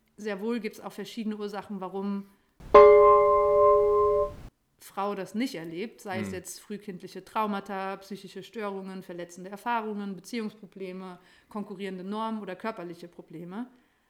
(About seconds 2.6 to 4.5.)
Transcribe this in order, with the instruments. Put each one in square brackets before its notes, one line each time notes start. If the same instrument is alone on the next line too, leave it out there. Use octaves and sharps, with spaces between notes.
[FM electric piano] G#4 D5 C6